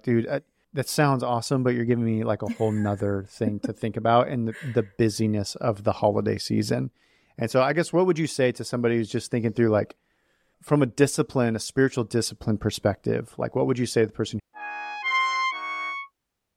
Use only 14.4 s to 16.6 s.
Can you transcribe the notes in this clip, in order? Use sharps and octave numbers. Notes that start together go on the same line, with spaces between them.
A#3 D#4 F#4 G#5
C4 F#4 C6
A#3 D#4 F#4 C#6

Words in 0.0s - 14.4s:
dude, uh, that sounds awesome, but you're giving me like a whole nother thing to think about and the, the busyness of the holiday season. And so I guess what would you say to somebody who's just thinking through like from a discipline, a spiritual discipline perspective, like what would you say to the person